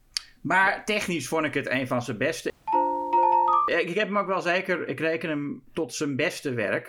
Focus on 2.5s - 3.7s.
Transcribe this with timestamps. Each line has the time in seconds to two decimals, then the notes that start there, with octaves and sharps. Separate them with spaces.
2.68 A5
2.73 D4 F4 C5 A#5
3.13 F4 C5 A#5
3.23 A5
3.32 A#5
3.48 D#6
3.53 D6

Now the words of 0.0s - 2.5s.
Maar technisch vond ik het een van zijn beste.